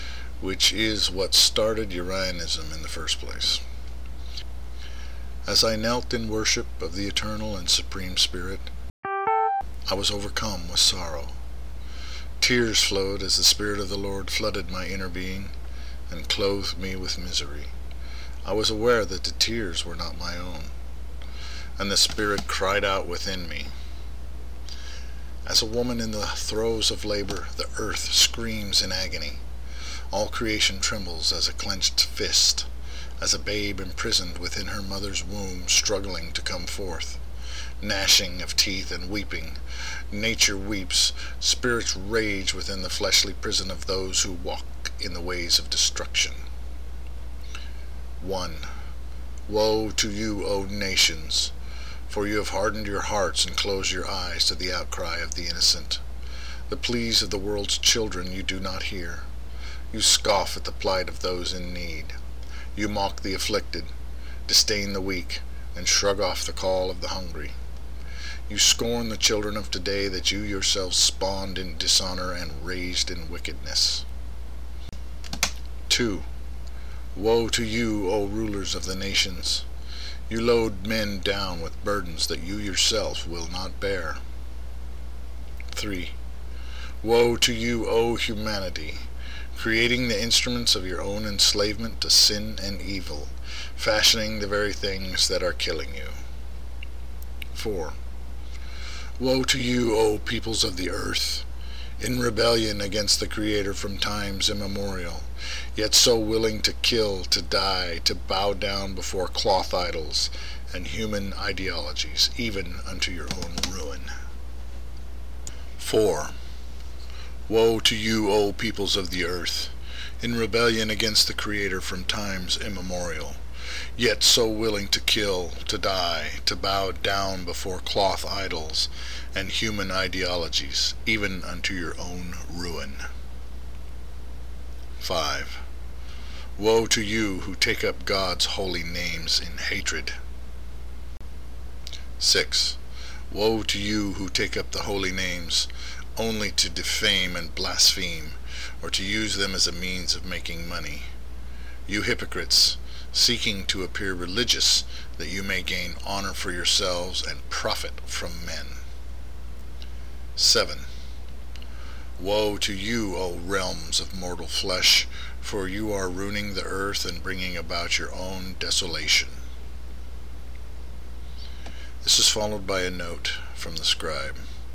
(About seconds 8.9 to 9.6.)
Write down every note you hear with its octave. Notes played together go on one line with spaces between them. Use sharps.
G4
A4 G5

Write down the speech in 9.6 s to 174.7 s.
I was overcome with sorrow. Tears flowed as the Spirit of the Lord flooded my inner being and clothed me with misery. I was aware that the tears were not my own, and the Spirit cried out within me. As a woman in the throes of labor, the earth screams in agony. All creation trembles as a clenched fist, as a babe imprisoned within her mother's womb struggling to come forth. Gnashing of teeth and weeping. Nature weeps, spirits rage within the fleshly prison of those who walk in the ways of destruction. 1. Woe to you, O nations! For you have hardened your hearts and closed your eyes to the outcry of the innocent. The pleas of the world's children you do not hear. You scoff at the plight of those in need. You mock the afflicted, disdain the weak, and shrug off the call of the hungry. You scorn the children of today that you yourselves spawned in dishonor and raised in wickedness. 2. Woe to you, O rulers of the nations! You load men down with burdens that you yourself will not bear. 3. Woe to you, O humanity, creating the instruments of your own enslavement to sin and evil, fashioning the very things that are killing you. 4. Woe to you, O peoples of the earth, in rebellion against the Creator from times immemorial, yet so willing to kill, to die, to bow down before cloth idols and human ideologies, even unto your own ruin. 4. Woe to you, O peoples of the earth, in rebellion against the Creator from times immemorial, yet so willing to kill, to die, to bow down before cloth idols and human ideologies, even unto your own ruin. 5. Woe to you who take up God's holy names in hatred. 6. Woe to you who take up the holy names only to defame and blaspheme, or to use them as a means of making money. You hypocrites, seeking to appear religious that you may gain honor for yourselves and profit from men. 7. Woe to you, O realms of mortal flesh, for you are ruining the earth and bringing about your own desolation. This is followed by a note from the scribe.